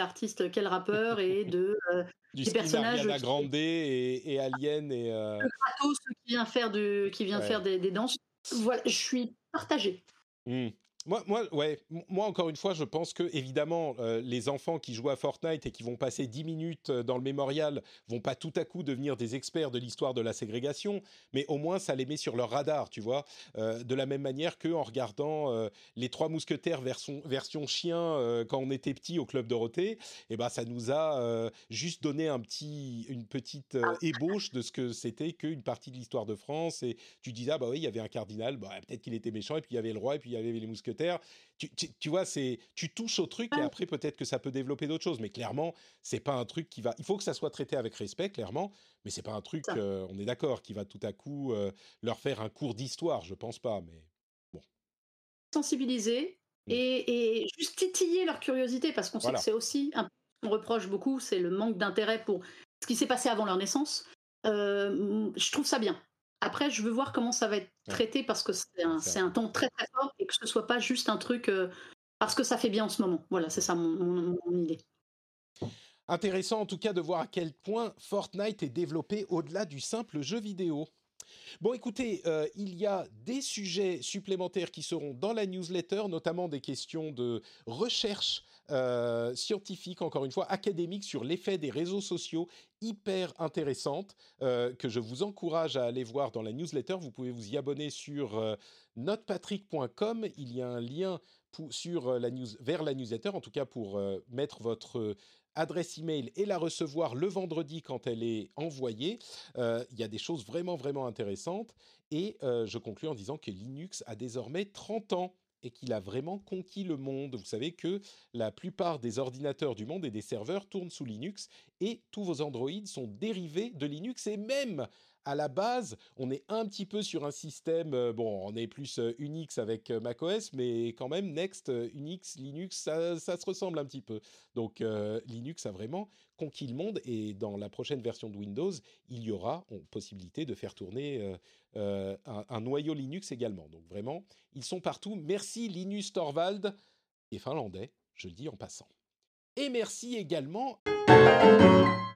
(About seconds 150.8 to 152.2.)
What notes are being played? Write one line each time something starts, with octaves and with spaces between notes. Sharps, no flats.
G#4
F1 F#4 A4 C5 G#6
A#4 C5 D#5 F5 G5
G#3 B3 A4 C5 E5 F5
F#2 A2 F#3
C6 B6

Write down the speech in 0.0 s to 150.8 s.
artiste, quel rappeur et de du des personnages Ariana Grande et, et, Alien et le Kratos qui vient faire de, qui vient faire des, danses. Voilà, je suis partagée. Hmm. Moi, moi, ouais, moi encore une fois, je pense que évidemment, euh, les enfants qui jouent à Fortnite et qui vont passer 10 minutes euh, dans le mémorial vont pas tout à coup devenir des experts de l'histoire de la ségrégation, mais au moins ça les met sur leur radar, tu vois. Euh, de la même manière que en regardant les Trois Mousquetaires version, chien quand on était petit au club Dorothée, eh ben ça nous a juste donné un petit, une petite ébauche de ce que c'était qu'une partie de l'histoire de France. Et tu disais ah bah oui, il y avait un cardinal, bah, peut-être qu'il était méchant, et puis il y avait le roi, et puis il y avait les mousquetaires tu, tu, vois, c'est tu touches au truc et après peut-être que ça peut développer d'autres choses. Mais clairement, c'est pas un truc qui va. Il faut que ça soit traité avec respect, clairement. Mais c'est pas un truc, euh, on est d'accord, qui va tout à coup euh, leur faire un cours d'histoire. Je pense pas, mais bon. Sensibiliser mm. et, juste titiller leur curiosité parce qu'on sait que c'est aussi un qu'on reproche beaucoup, c'est le manque d'intérêt pour ce qui s'est passé avant leur naissance. Euh, je trouve ça bien. Après, je veux voir comment ça va être traité parce que c'est un, un, ton très très fort et que ce soit pas juste un truc euh, parce que ça fait bien en ce moment. Voilà, c'est ça mon, idée. Intéressant en tout cas de voir à quel point Fortnite est développé au-delà du simple jeu vidéo. Bon, écoutez, euh, il y a des sujets supplémentaires qui seront dans la newsletter, notamment des questions de recherche euh, scientifique, encore une fois, académique sur l'effet des réseaux sociaux, hyper intéressantes, euh, que je vous encourage à aller voir dans la newsletter. Vous pouvez vous y abonner sur notepatrick.com. Il y a un lien sur la news, vers la newsletter, en tout cas pour mettre votre adresse email et la recevoir le vendredi quand elle est envoyée. Euh, il y a des choses vraiment, vraiment intéressantes. Et euh, je conclus en disant que Linux a désormais 30 ans et qu'il a vraiment conquis le monde. Vous savez que la plupart des ordinateurs du monde et des serveurs tournent sous Linux et tous vos Android sont dérivés de Linux et même à la base, on est un petit peu sur un système, euh, bon, on est plus euh, Unix avec euh, macOS, mais quand même, Next, Unix, Linux, ça, se ressemble un petit peu. Donc, Linux a vraiment conquis le monde et dans la prochaine version de Windows, il y aura possibilité de faire tourner un, un, noyau Linux également. Donc, vraiment, ils sont partout. Merci Linus Torvald, et finlandais, je le dis en passant. Et merci également